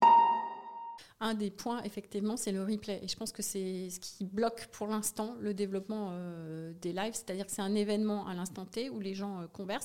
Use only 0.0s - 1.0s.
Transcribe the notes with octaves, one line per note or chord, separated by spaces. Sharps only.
A#5